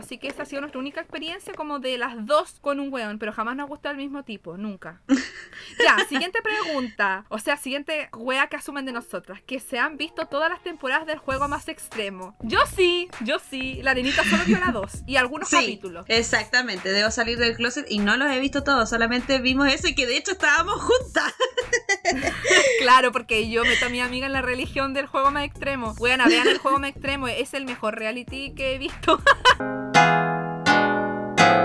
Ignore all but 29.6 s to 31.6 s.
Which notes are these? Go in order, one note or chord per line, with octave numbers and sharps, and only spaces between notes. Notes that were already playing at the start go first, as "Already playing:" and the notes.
Already playing: C3 G#3 C4
E3 B3 F4 G#4
B2 G#3 D4
A2 F3 B3 E4 G#4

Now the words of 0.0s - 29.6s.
Así que esa ha sido nuestra única experiencia como de las dos con un weón, pero jamás nos gustó el mismo tipo, nunca. Ya, siguiente pregunta. O sea, siguiente wea que asumen de nosotras. Que se han visto todas las temporadas del juego más extremo. Yo sí, yo sí. La arenita solo vio la 2 y algunos Sí, capítulos. exactamente. Debo salir del closet y no los he visto todos. Solamente vimos ese que de hecho estábamos juntas. Claro, porque yo meto a mi amiga en la religión del juego más extremo. Bueno, vean el juego más extremo, es el mejor reality que he visto.